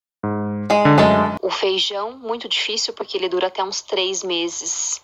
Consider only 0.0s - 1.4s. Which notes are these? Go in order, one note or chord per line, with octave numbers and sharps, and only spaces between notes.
G#2
G#3 G#4
D3
F#2 G#3 A3 A4